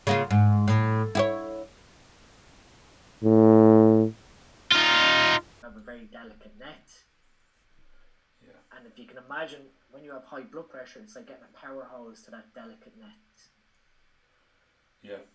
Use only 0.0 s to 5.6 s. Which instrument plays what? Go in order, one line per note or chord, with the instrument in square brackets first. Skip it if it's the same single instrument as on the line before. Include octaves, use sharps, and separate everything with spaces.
[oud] C#3 A#3 F4
G#2
A2
E4 G4 C#5
[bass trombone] A2
[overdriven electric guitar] D#4 F4